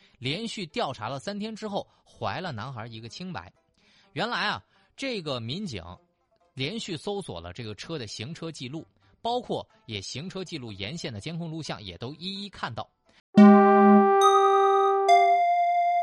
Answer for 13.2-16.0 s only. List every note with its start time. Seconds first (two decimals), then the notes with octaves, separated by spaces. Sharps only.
13.37 G#3 G4
14.21 D#6
15.08 F5